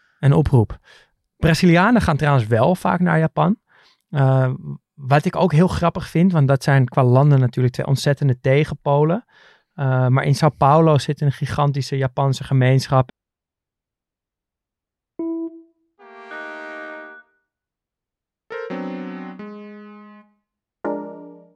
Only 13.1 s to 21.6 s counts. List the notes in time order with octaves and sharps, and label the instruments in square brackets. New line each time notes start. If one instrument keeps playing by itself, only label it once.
[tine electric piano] E4
[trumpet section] A3 A#3 G4
[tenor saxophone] D#4 [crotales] F#6
[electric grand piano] A4 A#4 C5
F#3 B3 C4 D4
G#3
[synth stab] F3 G#3 D4 A#4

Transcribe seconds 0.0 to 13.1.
Een oproep. Brazilianen gaan trouwens wel vaak naar Japan. Eh, wat ik ook heel grappig vind, want dat zijn qua landen natuurlijk twee ontzettende tegenpolen. Eh, maar in Sao Paulo zit een gigantische Japanse gemeenschap.